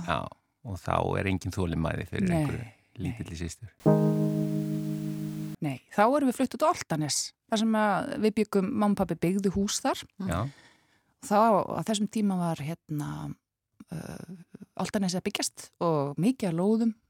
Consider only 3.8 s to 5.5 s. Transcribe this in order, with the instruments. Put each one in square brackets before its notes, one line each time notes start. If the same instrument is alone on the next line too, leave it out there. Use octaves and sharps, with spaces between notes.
[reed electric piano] D#3 G#3 D#4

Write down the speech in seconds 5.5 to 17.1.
Nei, þá erum við flutt út á Altanes þar sem við byggum, mamma og pappi byggðu hús þar. Já, þá á þessum tíma var hérna uh, Altanes að byggjast og mikið að lóðum